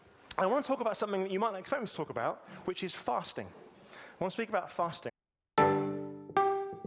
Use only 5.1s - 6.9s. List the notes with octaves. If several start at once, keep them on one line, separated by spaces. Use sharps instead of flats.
G2 D3 G3 A4
G4